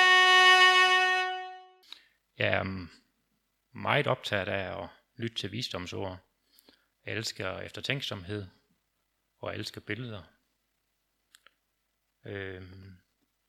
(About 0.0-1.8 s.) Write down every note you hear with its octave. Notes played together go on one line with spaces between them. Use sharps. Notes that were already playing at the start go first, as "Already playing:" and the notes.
Already playing: F#4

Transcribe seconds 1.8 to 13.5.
Jeg er meget optaget af at lytte til visdomsord. Jeg elsker eftertænksomhed, og jeg elsker billeder. Øh,